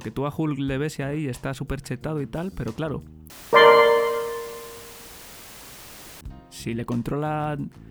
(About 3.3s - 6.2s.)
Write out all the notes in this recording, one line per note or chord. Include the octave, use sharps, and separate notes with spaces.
A#4 D5 C6